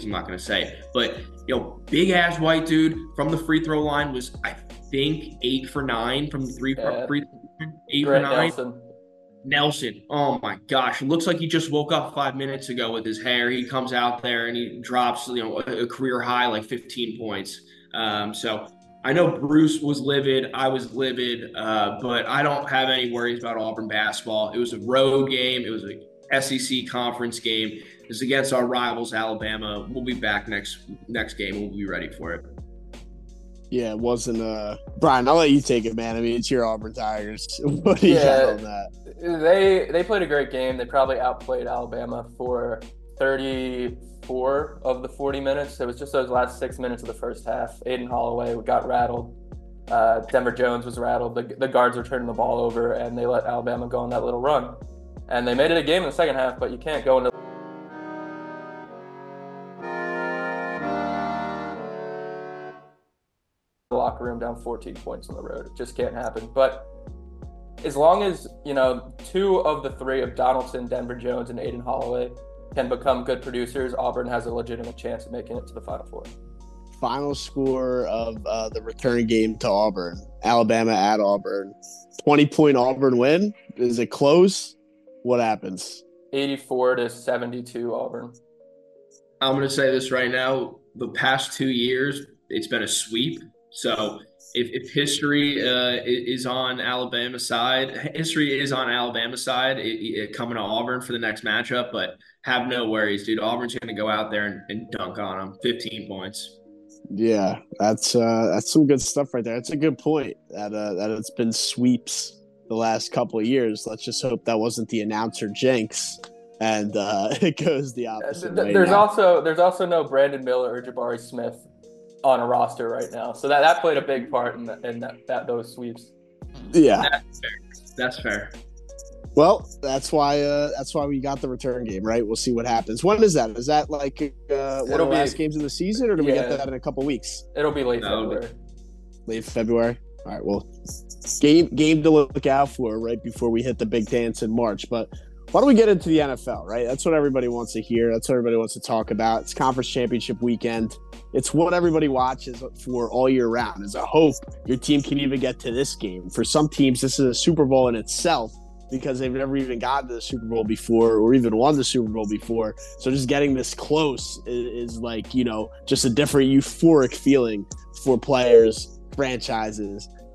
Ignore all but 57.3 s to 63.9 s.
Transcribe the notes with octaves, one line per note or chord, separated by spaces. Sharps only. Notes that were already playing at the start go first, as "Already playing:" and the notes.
Already playing: C3 D#3 F#3
E2 B2 G3 B3 D#4
C#3 F#3 A#3
F3 G#3 C4 F4 A#4
D#2 D#3 G3 A#3 D4
D3 F#3 A3